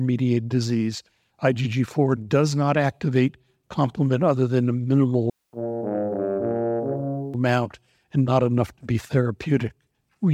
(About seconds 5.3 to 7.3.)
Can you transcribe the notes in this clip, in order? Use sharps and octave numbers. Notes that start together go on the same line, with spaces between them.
A#2
G#2
G2
A#2
C#3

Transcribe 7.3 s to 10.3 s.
amount and not enough to be therapeutic. We